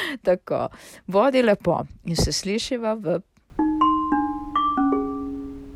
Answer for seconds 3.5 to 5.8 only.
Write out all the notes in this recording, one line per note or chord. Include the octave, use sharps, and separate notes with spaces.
D#4
C6
D4
D6
C#4
G#4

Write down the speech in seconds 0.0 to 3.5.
Tako, bodi lepo in se slišiva v